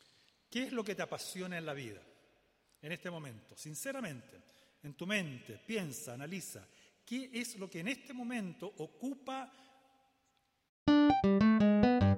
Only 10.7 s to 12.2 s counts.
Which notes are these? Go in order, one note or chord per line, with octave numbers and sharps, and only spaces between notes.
D4
G5
G3
A3
G#3
B3
G2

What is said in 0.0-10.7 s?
¿Qué es lo que te apasiona en la vida en este momento? Sinceramente, en tu mente, piensa, analiza. ¿Qué es lo que en este momento ocupa,